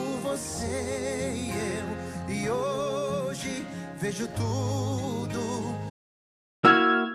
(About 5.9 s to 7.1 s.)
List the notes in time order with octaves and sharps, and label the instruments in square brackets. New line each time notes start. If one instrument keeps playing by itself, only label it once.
[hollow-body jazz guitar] A#3 E4 F#4 [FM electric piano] E6 F6 G#6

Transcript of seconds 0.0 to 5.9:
você e eu. E hoje vejo tudo